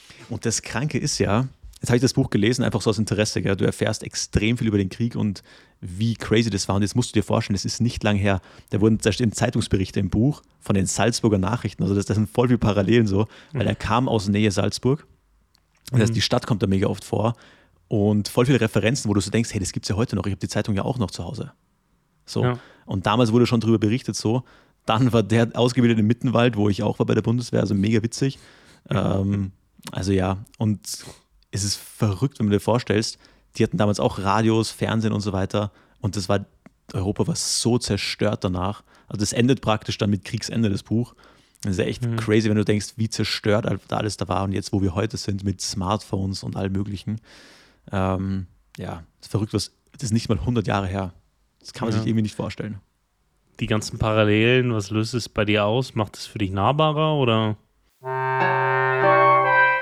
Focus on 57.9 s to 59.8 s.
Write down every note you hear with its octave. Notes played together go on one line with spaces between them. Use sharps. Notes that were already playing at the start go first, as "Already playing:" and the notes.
C3
C#5 F#5 A5
E4 G4 D5 C6 C#6
C5 G5 B5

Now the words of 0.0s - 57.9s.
Und das Kranke ist ja, jetzt habe ich das Buch gelesen, einfach so aus Interesse. Gell? Du erfährst extrem viel über den Krieg und wie crazy das war. Und jetzt musst du dir vorstellen, es ist nicht lang her. Da wurden, da stehen Zeitungsberichte im Buch von den Salzburger Nachrichten. Also das, das sind voll viele Parallelen so, weil er kam aus Nähe Salzburg. Das heißt, die Stadt kommt da mega oft vor. Und voll viele Referenzen, wo du so denkst, hey, das gibt es ja heute noch. Ich habe die Zeitung ja auch noch zu Hause. So. Ja. Und damals wurde schon darüber berichtet so. Dann war der ausgebildet im Mittenwald, wo ich auch war bei der Bundeswehr, also mega witzig. Ähm, also ja, und es ist verrückt, wenn du dir vorstellst, die hatten damals auch Radios, Fernsehen und so weiter. Und das war, Europa war so zerstört danach. Also das endet praktisch dann mit Kriegsende, das Buch. Das ist ja echt mhm. crazy, wenn du denkst, wie zerstört alles da war und jetzt, wo wir heute sind mit Smartphones und allem möglichen. Ähm, ja, das ist verrückt, was, das ist nicht mal 100 Jahre her. Das kann man ja. sich irgendwie nicht vorstellen. Die ganzen Parallelen, was löst es bei dir aus? Macht es für dich nahbarer oder?